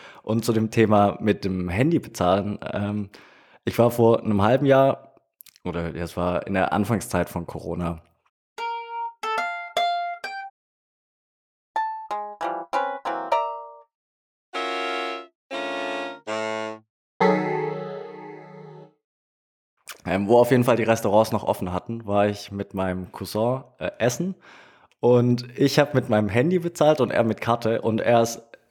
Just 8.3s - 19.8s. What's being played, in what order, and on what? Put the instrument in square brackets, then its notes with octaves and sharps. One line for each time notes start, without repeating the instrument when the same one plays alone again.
[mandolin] A#4
A4
F5
F5
G5
[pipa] A5
G#3
E3 F3 G3
C4 C#4 B4
E3 F#3 A#3 C4
A#4 D5 E5 A#5
[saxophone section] C#4 F4 F#4 A#4 E5
D3 A3 C#4 F4 A#4
A2
[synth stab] D#3 F#3 G#4 A4 B6 C7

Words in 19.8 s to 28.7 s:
ähm, wo auf jeden Fall die Restaurants noch offen hatten, war ich mit meinem Cousin äh, essen und ich habe mit meinem Handy bezahlt und er mit Karte und er ist